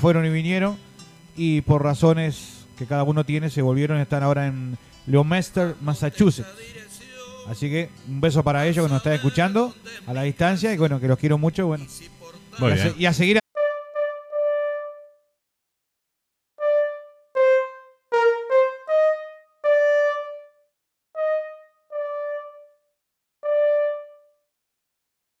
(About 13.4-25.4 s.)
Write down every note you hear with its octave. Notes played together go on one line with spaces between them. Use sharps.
D5
D5
D5
D5
C5
A#4
C5
D#5
D5
D#5
D5
D5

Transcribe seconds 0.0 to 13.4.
fueron y vinieron. Y por razones que cada uno tiene, se volvieron. Están ahora en Leominster, Massachusetts. Así que un beso para ellos que nos están escuchando a la distancia. Y bueno, que los quiero mucho. Bueno, Muy y, a, bien. se- y a seguir